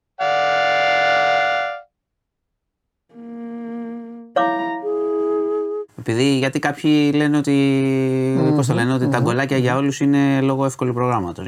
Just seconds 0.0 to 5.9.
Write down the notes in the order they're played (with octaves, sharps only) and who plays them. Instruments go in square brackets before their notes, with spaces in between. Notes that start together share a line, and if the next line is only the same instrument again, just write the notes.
[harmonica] D5 F5 F#5
[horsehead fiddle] A#3
[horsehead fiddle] E4 A#5 [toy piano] C#5 F5 D6
[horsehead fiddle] E4 [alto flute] G#4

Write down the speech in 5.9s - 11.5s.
Επειδή γιατί κάποιοι λένε ότι. Πώς το λένε, ότι τα γκολάκια για όλους είναι λόγω εύκολου προγράμματος.